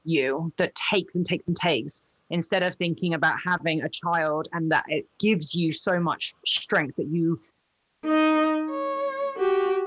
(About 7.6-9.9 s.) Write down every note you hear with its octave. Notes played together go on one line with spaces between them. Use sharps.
D#4 D#5
C#5
F#4 G4